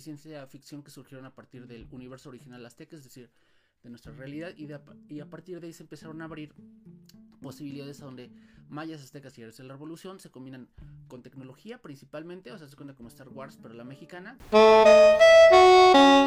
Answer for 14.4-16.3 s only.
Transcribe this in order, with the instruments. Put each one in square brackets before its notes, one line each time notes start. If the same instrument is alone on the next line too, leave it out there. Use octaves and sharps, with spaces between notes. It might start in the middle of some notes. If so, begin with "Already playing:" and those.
[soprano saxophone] A3
D#5
E5
F#4
C#4